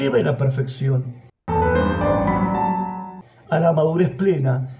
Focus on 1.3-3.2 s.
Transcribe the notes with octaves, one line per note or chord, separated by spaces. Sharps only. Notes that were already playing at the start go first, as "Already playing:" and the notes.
E2 A4
B4
G2 C5
A1 D5
F#3 B5
F#3 A5